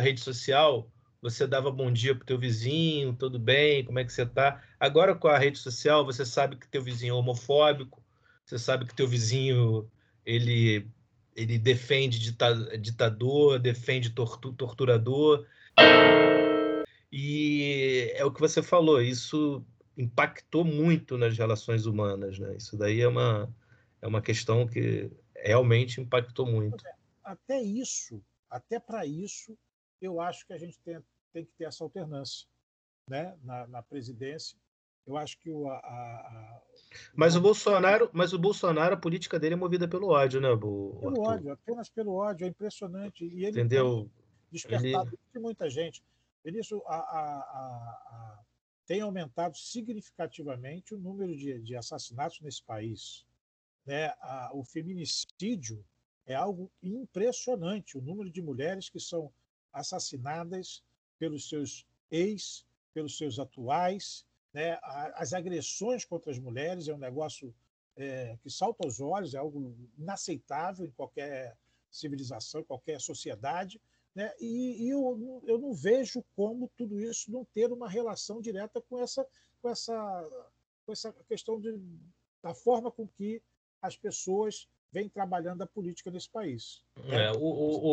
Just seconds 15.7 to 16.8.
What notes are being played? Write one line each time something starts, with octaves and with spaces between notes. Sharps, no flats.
D#4 A4 A#4 C5 D#5 E5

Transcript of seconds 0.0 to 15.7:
rede social você dava bom dia pro teu vizinho, tudo bem, como é que você tá? Agora com a rede social, você sabe que teu vizinho é homofóbico, você sabe que teu vizinho ele ele defende ditador, defende tortu, torturador,